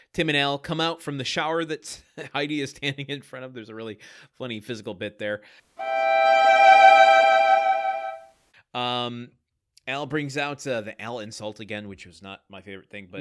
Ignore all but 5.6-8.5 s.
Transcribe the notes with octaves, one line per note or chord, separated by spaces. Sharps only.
E5 G5